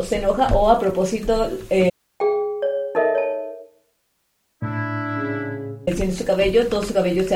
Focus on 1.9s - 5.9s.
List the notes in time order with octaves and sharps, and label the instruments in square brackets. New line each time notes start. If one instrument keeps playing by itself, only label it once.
[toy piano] G#4 G5
C#5
D#4 A4 A#4 D#5 E5
C#5 A5
[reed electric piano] A2 [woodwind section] D4 E4
[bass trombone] C#3